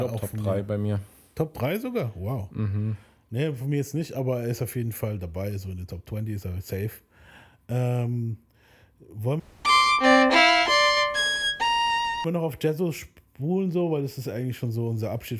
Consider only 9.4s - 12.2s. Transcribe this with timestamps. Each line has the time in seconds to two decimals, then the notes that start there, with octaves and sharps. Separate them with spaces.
9.65 C6 D6
10.01 C4 D5
10.32 E4 F5
10.68 D5 C6
11.15 G#6
11.60 A#5